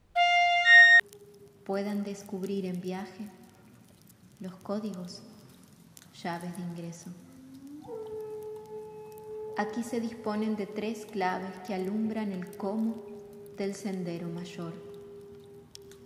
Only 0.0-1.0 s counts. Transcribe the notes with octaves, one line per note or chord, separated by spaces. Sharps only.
F5
A#6